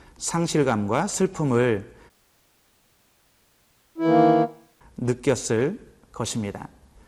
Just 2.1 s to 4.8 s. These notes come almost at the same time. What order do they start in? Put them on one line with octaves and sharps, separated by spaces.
E4 E3 D#3 A#3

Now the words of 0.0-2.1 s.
상실감과 슬픔을